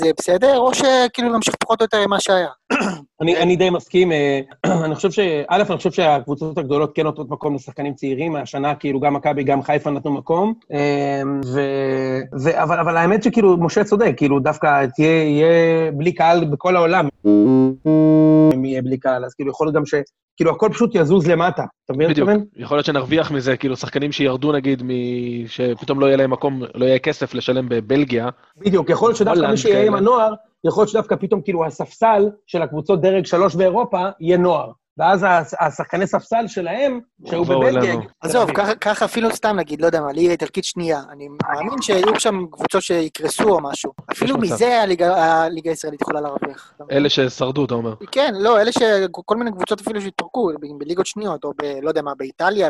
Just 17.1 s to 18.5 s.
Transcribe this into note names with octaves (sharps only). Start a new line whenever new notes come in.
G#2
C3
D#3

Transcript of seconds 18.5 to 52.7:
אם יהיה בלי קהל, אז כאילו, יכול להיות גם ש... כאילו, הכל פשוט יזוז למטה. אתה מבין בדיוק. יכול להיות שנרוויח מזה, כאילו, שחקנים שירדו נגיד, מ... שפתאום לא יהיה להם מקום, לא יהיה כסף לשלם בבלגיה. בדיוק, יכול להיות שדווקא מי שיהיה עם. הנוער, יכול להיות שדווקא פתאום, כאילו, הספסל של הקבוצות דרג שלוש באירופה יהיה נוער. ואז הש- השחקני ספסל שלהם, שהיו בבלגיה... עזוב. ככה- ככה אפילו סתם נגיד, לא יודע מה, ליגה איטלקית שנייה. אני מאמין שיהיו שם קבוצות שיקרסו או משהו. אפילו. מזה הליגה הליגה הישראלית יכולה להרוויח. אלה ששרדו, אתה אומר. כן, לא, אלה שכל מיני קבוצות אפילו שהתפרקו, בליגות שניות, או ב... לא יודע מה, באיטליה,